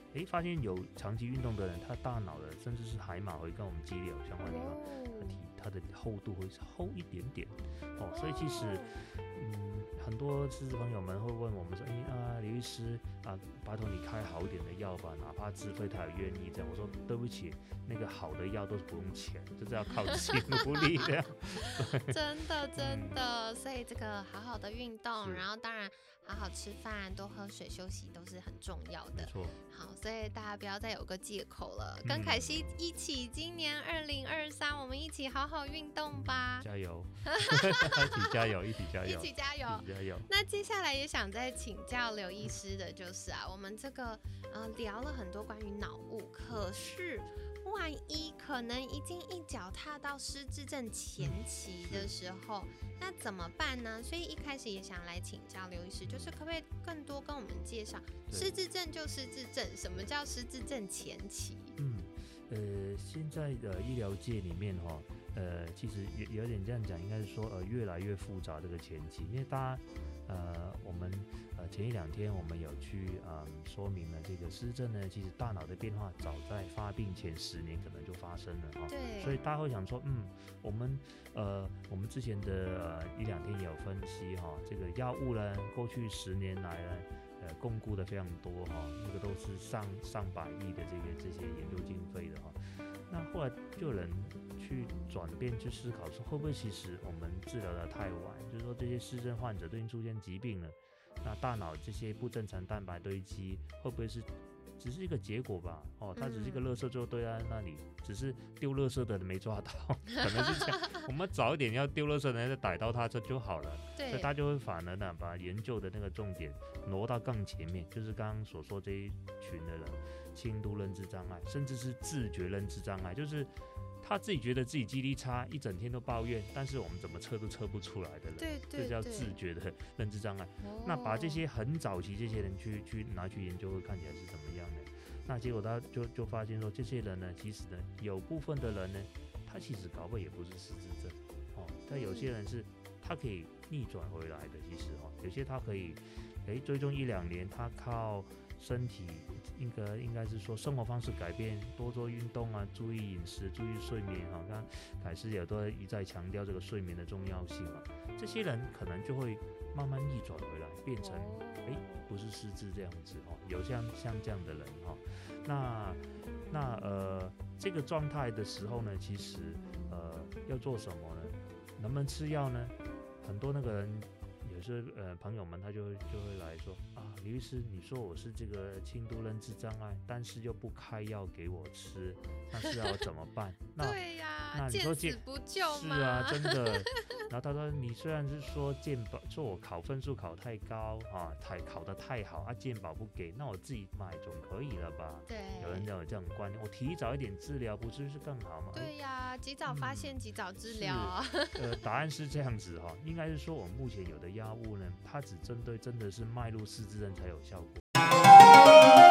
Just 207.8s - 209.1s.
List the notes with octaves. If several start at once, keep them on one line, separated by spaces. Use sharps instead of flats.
E3
C5
G3
A#4
C#4
D#5
C4
F4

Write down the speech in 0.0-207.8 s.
哎，发现有长期运动的人，他大脑的甚至是海马回跟我们肌理有相关的地方，它体它的厚度会厚一点点。哦，所以其实，嗯。很多知识朋友们会问我们说：“哎啊，李律师啊，拜托你开好一点的药吧，哪怕自费他也愿意这样。”我说：“对不起，那个好的药都是不用钱，就是要靠自己努力 的。”真的真的，所以这个好好的运动，然后当然好好吃饭、多喝水、休息都是很重要的。没错。好，所以大家不要再有个借口了，跟凯西一起，今年二零二三，我们一起好好运动吧！加油！一起加油！一起加油！一起加油！那接下来也想再请教刘医师的就是啊，我们这个呃聊了很多关于脑雾，可是万一可能已经一脚踏到失智症前期的时候，那怎么办呢？所以一开始也想来请教刘医师，就是可不可以更多跟我们介绍失智症就失智症，什么叫失智症前期？嗯，呃，现在的医疗界里面哈。呃，其实有有点这样讲，应该是说，呃，越来越复杂这个前期，因为大家，呃，我们呃前一两天我们有去嗯说明了这个失症呢，其实大脑的变化早在发病前十年可能就发生了哈，对，所以大家会想说，嗯，我们呃我们之前的呃一两天也有分析哈，这个药物呢，过去十年来呢，呃，共估的非常多哈，那个都是上上百亿的这个这些研究经费的哈。那后来就有人去转变去思考说，会不会其实我们治疗的太晚？就是说这些失智患者都已经出现疾病了，那大脑这些不正常蛋白堆积会不会是？只是一个结果吧，哦，它只是一个垃圾，最后堆在那里，只是丢垃圾的人没抓到，可能是这样。我们早一点要丢垃圾的人再逮到他，这就好了。对，所以他就会反而呢，把研究的那个重点挪到更前面，就是刚刚所说这一群的人，轻度认知障碍，甚至是自觉认知障碍，就是。他自己觉得自己记忆力差，一整天都抱怨，但是我们怎么测都测不出来的人，对这叫自觉的认知障碍。那把这些很早期这些人去去拿去研究，会看起来是怎么样的？那结果他就就发现说，这些人呢，其实呢，有部分的人呢，他其实搞不也不是失智症哦，但有些人是他可以逆转回来的，其实哦，有些他可以，哎，追踪一两年，他靠。身体应该应该是说生活方式改变，多做运动啊，注意饮食，注意睡眠哈。刚凯斯也都一再强调这个睡眠的重要性嘛。这些人可能就会慢慢逆转回来，变成哎不是失智这样子哦。有像像这样的人哈，那那呃这个状态的时候呢，其实呃要做什么呢？能不能吃药呢？很多那个人。是呃，朋友们他就就会来说啊，李律师，你说我是这个轻度认知障碍，但是又不开药给我吃，那是要怎么办？对呀，那你说见死不救吗？是啊，真的。然后他说你虽然是说鉴宝说我考分数考太高啊，太考得太好啊，鉴宝不给，那我自己买总可以了吧？对，有人有这种观念，我提早一点治疗不是是更好吗？对呀，及早发现，及早治疗。呃，答案是这样子哈，应该是说我们目前有的药物呢，它只针对真的是迈入失智症才有效果。